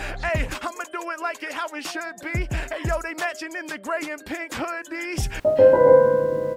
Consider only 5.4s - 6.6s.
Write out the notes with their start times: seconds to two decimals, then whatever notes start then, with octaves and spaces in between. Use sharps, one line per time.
5.45 D#5
5.59 C5
5.73 B4
5.86 C5